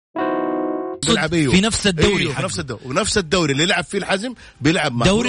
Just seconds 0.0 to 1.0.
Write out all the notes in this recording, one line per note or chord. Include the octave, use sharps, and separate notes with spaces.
F3 B3 D#4 E4 F#4 C5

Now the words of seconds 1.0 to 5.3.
بيلعب أيوه في نفس الدوري أيوه. نفس الدوري ونفس الدوري اللي يلعب فيه الحزم بيلعب مع دوري